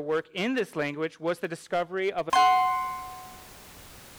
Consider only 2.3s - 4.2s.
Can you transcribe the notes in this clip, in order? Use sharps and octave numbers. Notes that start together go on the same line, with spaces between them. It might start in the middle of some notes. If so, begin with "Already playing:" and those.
F#5 C6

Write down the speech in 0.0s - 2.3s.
work in this language was the discovery of